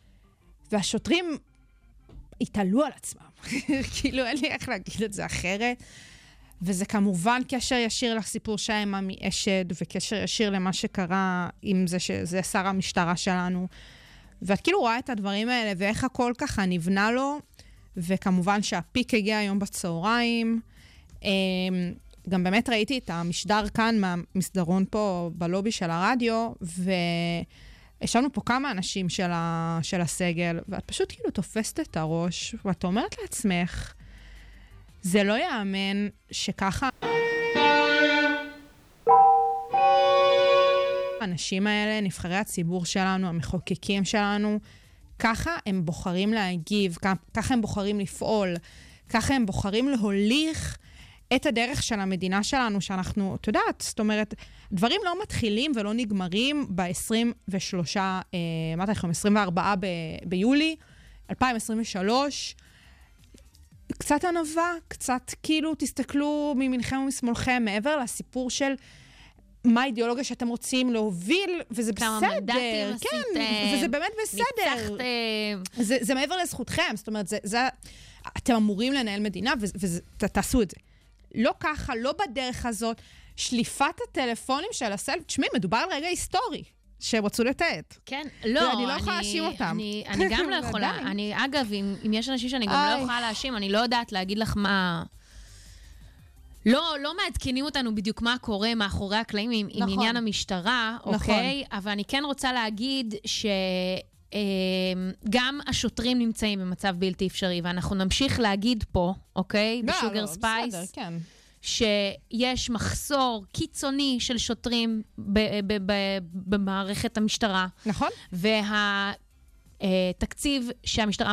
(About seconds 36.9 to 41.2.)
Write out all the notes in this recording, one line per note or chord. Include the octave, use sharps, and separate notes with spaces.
A#4
D4
A#4 G5 B5
F#4 B4 C#5 G5 D#7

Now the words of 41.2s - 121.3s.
האנשים האלה, נבחרי הציבור שלנו, המחוקקים שלנו, ככה הם בוחרים להגיב, ככה הם בוחרים לפעול, ככה הם בוחרים להוליך את הדרך של המדינה שלנו, שאנחנו, את יודעת, זאת אומרת, דברים לא מתחילים ולא נגמרים ב-23, אה, מה אתה יכול, 24 ב- ביולי, 2023, קצת ענווה, קצת כאילו תסתכלו מימינכם ומשמאלכם, מעבר לסיפור של מה האידיאולוגיה שאתם רוצים להוביל, וזה כמה בסדר. מנדטים כן, עשיתם, וזה באמת בסדר. ניצחתם. זה, זה מעבר לזכותכם, זאת אומרת, זה, זה, אתם אמורים לנהל מדינה ותעשו את זה. לא ככה, לא בדרך הזאת. שליפת הטלפונים של הסלפ, תשמעי, מדובר על רגע היסטורי שהם רצו לתעד. כן, לא, אני לא יכולה להאשים אותם. אני, אני גם לא יכולה. אני, אגב, אם, אם יש אנשים שאני גם. לא יכולה להאשים, אני לא יודעת להגיד לך מה... לא, לא מעדכנים אותנו בדיוק מה קורה מאחורי הקלעים עם, עם נכון. עניין המשטרה, נכון. אוקיי? אבל אני כן רוצה להגיד ש... אה, גם השוטרים נמצאים במצב בלתי אפשרי, ואנחנו נמשיך להגיד פה, אוקיי? לא, ב Sugar לא, Spice, בסדר, כן. שיש מחסור קיצוני של שוטרים במערכת המשטרה. נכון? והתקציב שהמשטרה